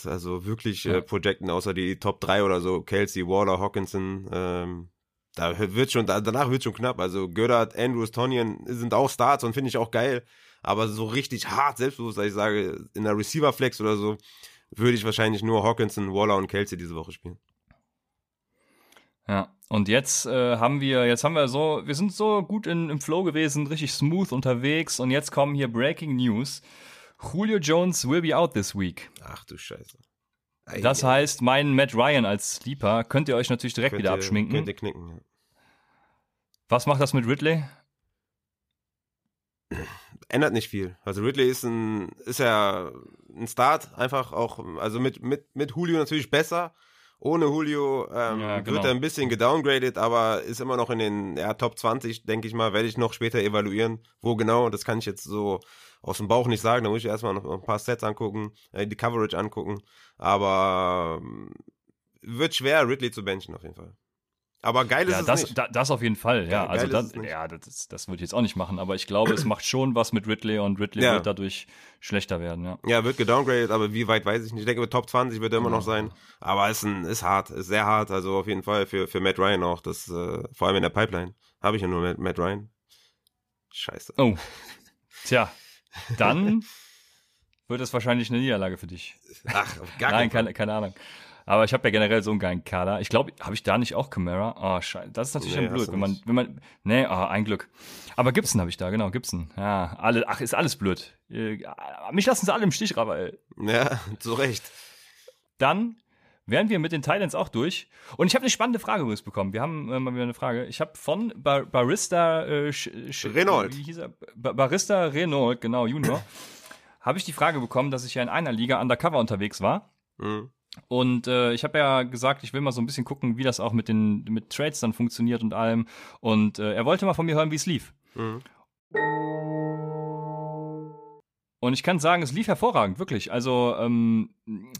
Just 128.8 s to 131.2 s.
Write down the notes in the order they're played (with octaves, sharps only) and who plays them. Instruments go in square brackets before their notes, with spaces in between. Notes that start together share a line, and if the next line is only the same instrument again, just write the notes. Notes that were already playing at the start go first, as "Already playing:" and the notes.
[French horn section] D#3 [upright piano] A4 A#6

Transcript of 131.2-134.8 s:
Und ich kann sagen, es lief hervorragend, wirklich. Also ähm,